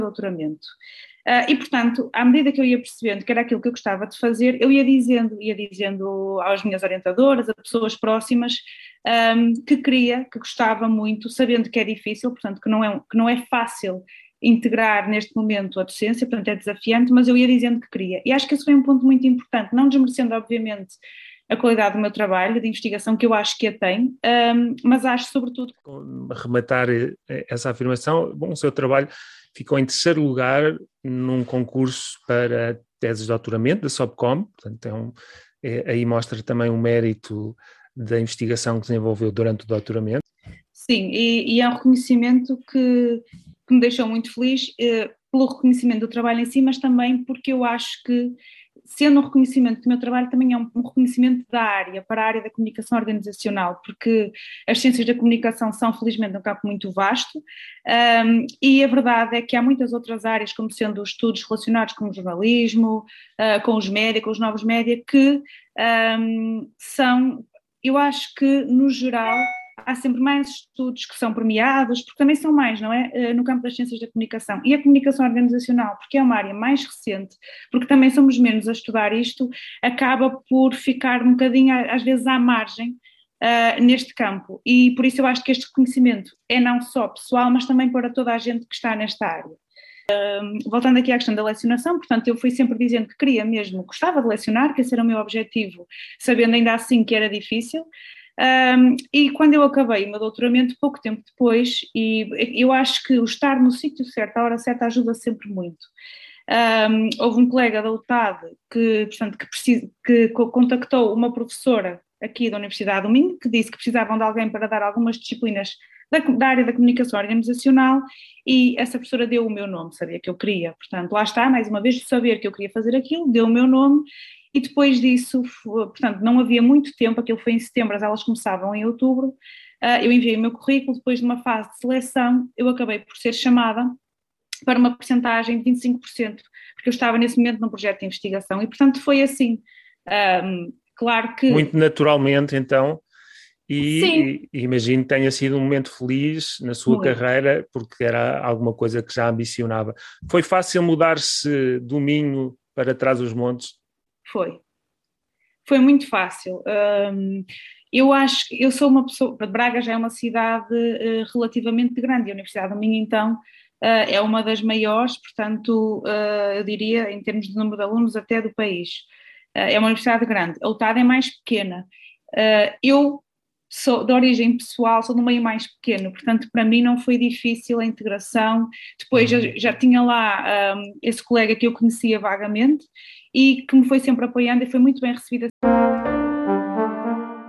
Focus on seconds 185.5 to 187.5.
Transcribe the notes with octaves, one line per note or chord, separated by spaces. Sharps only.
A#3 C4
D4
G3
A3
A#3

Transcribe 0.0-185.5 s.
doutoramento. Uh, e, portanto, à medida que eu ia percebendo que era aquilo que eu gostava de fazer, eu ia dizendo, ia dizendo às minhas orientadoras, a pessoas próximas, um, que queria, que gostava muito, sabendo que é difícil, portanto, que não é, que não é fácil integrar neste momento a docência, portanto é desafiante, mas eu ia dizendo que queria. E acho que esse foi um ponto muito importante, não desmerecendo, obviamente, a qualidade do meu trabalho de investigação, que eu acho que a tem, um, mas acho sobretudo. Rematar eh, essa afirmação, bom, o seu trabalho ficou em terceiro lugar num concurso para teses de doutoramento da SOPCOM, portanto é um, é, aí mostra também o mérito da investigação que desenvolveu durante o doutoramento. Sim, e, e é um reconhecimento que, que me deixou muito feliz eh, pelo reconhecimento do trabalho em si, mas também porque eu acho que sendo um reconhecimento do meu trabalho, também é um, um, reconhecimento da área, para a área da comunicação organizacional, porque as ciências da comunicação são, felizmente, um campo muito vasto, um, e a verdade é que há muitas outras áreas, como sendo os estudos relacionados com o jornalismo, uh, com os média, com os novos média, que um, são, eu acho que, no geral, há sempre mais estudos que são premiados, porque também são mais, não é? Eh, no campo das ciências da comunicação. E a comunicação organizacional, porque é uma área mais recente, porque também somos menos a estudar isto, acaba por ficar um bocadinho, às vezes, à margem uh, neste campo. E por isso eu acho que este reconhecimento é não só pessoal, mas também para toda a gente que está nesta área. Voltando aqui à questão da lecionação, portanto, eu fui sempre dizendo que queria mesmo, gostava de lecionar, que esse era o meu objetivo, sabendo ainda assim que era difícil, um, e quando eu acabei o meu doutoramento, pouco tempo depois, e eu acho que o estar no sítio certo, à hora certa, ajuda sempre muito. Um, houve um colega da UTAD que, portanto, que, precisa, que contactou uma professora aqui da Universidade do Minho, que disse que precisavam de alguém para dar algumas disciplinas da, da, área da comunicação organizacional e essa professora deu o meu nome, sabia que eu queria. Portanto, lá está, mais uma vez, de saber que eu queria fazer aquilo, deu o meu nome e depois disso, portanto, não havia muito tempo, aquilo foi em setembro, as aulas começavam em outubro, uh, eu enviei o meu currículo, depois de uma fase de seleção, eu acabei por ser chamada para uma porcentagem de 25%, porque eu estava nesse momento num projeto de investigação, e portanto foi assim, claro que... Muito naturalmente, então, e, e, imagino que tenha sido um momento feliz na sua Muito. carreira, porque era alguma coisa que já ambicionava. Foi fácil mudar-se do Minho para trás os montes? Foi. foi muito fácil. Um, eu acho que eu sou uma pessoa. Braga já é uma cidade uh, relativamente grande, a Universidade do Minho, então, uh, é uma das maiores, portanto, uh, eu diria, em termos de número de alunos, até do país. É uma universidade grande. A UTAD é mais pequena. eu sou de origem pessoal, sou do meio mais pequeno, portanto, para mim não foi difícil a integração. Depois já, já tinha lá um, esse colega que eu conhecia vagamente e que me foi sempre apoiando e foi muito bem recebida